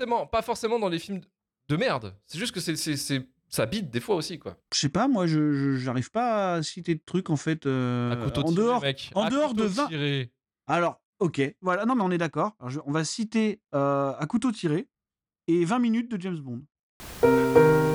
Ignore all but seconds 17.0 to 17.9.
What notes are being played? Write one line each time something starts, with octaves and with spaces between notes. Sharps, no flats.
C3 A#4
D#3 A#4